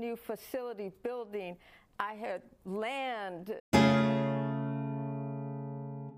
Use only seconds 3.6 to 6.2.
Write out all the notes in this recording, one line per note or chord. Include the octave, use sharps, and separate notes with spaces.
C#3 A3 C#4 F4 G#4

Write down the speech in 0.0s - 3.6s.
new facility building. I had land,